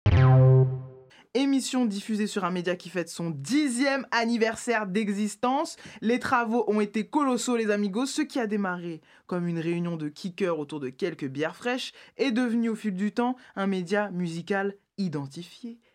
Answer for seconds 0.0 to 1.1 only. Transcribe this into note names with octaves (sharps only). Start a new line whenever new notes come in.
G#2
F2
C3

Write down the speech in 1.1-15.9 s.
émission diffusée sur un média qui fête son dixième anniversaire d'existence. Les travaux ont été colossaux, les amigos. Ce qui a démarré comme une réunion de kickers autour de quelques bières fraîches est devenu au fil du temps un média musical identifié,